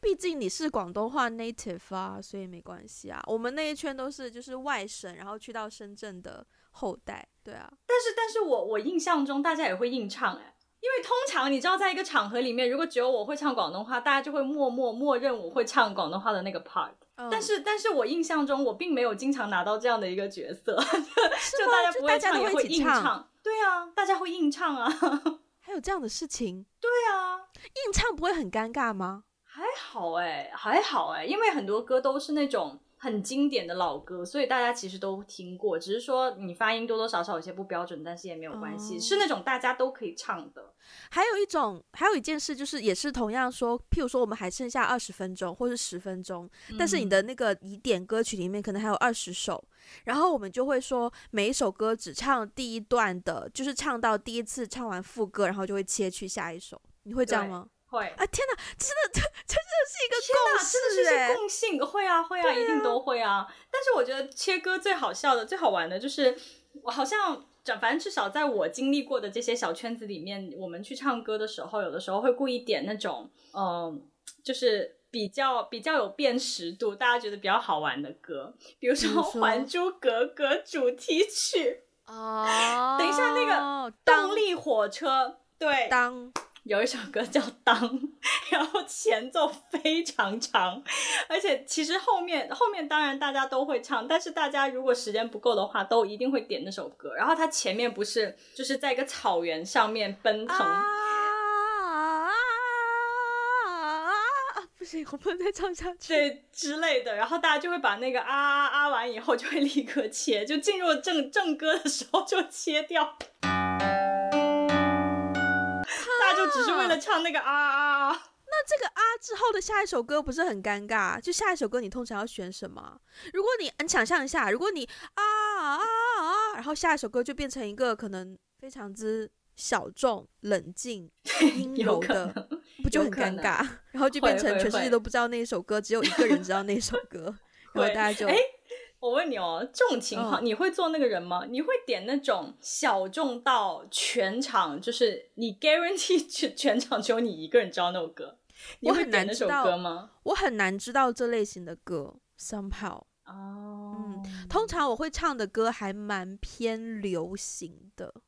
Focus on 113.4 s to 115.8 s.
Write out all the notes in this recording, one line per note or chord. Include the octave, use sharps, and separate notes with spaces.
F#2
G3
D4
F#2
F#5